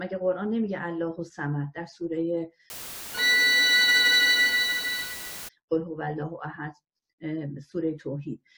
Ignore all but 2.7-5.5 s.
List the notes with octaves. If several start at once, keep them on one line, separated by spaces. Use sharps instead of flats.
F#6 B6